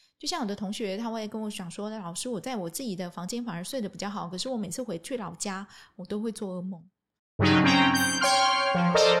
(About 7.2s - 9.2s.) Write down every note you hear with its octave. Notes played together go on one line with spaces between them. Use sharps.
G2 C#3 F#3 D#4
C4 C#4 G5 A#5
G6
C#5 G5 C6 F6
F3
A4 A#4 C5 D5 D#5